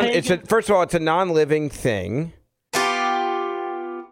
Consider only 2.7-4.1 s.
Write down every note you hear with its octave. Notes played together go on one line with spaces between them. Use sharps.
B3 F4 G4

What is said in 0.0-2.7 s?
pagan- It's a first of all, it's a non-living thing.